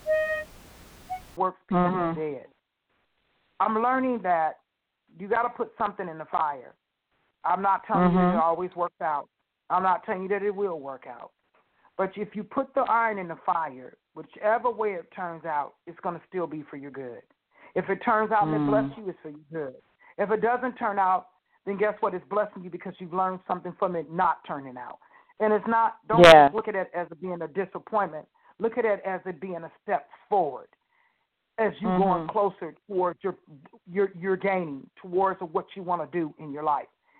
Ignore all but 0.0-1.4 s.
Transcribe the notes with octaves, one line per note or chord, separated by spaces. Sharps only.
D#5
F#5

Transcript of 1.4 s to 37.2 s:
works, people Mhm. is dead. I'm learning that you got to put something in the fire. I'm not telling you that it always works out. I'm not telling you that it will work out. But if you put the iron in the fire, whichever way it turns out, it's going to still be for your good. If it turns out Mm. bless you, it's for your good. If it doesn't turn out, then guess what? It's blessing you because you've learned something from it not turning out. And it's not, don't Yeah. look at it as being a disappointment. Look at it as it being a step forward as you Mhm. going closer towards your your your gaining towards what you want to do in your life.